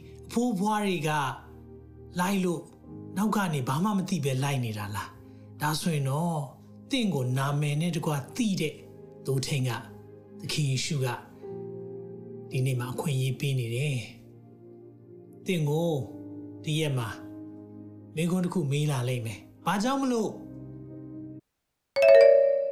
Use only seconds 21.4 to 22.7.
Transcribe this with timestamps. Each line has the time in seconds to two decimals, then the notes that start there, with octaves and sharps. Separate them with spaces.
21.96 C#5
22.02 E5
22.09 C#5
22.15 A#4
22.21 D5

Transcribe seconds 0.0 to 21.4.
အဖိုးဘွားတွေကလိုက်လို့နောက်ကနေဘာမှမသိပဲလိုက်နေတာလားဒါဆိုရင်တော့တင့်ကိုနာမည်နဲ့တကွာသိတဲ့ဒိုးထင်းကသခင်ယေရှုကဒီနေ့မှာအခွင့်အရေးပေးနေတယ်တင့်ကိုဒီရက်မှာမိခွန်းတစ်ခုမေးလာလိမ့်မယ်ဘာကြောင့်မလို့